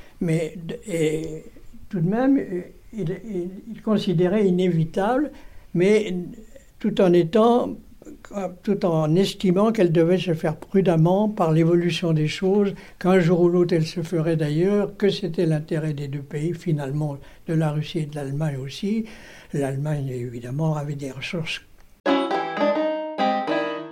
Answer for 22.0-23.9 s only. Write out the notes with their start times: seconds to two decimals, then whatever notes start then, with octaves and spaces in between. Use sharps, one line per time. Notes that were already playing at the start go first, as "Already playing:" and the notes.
22.06 C#4 E4 F#4 C#5
22.31 E3 E4 G4
22.57 G#3 D4
22.75 D#4
23.18 G#3 C4 G4
23.47 D#3 D4 E4